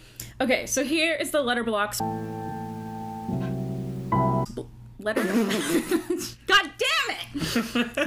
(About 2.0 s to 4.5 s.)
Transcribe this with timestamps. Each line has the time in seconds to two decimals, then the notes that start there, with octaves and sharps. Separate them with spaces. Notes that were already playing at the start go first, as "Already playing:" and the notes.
Already playing: A2 E3 A3 G5 A5
2.47 A2 E3 A3
3.28 C2 C3 F#3
4.12 C2 C3 F#3 B5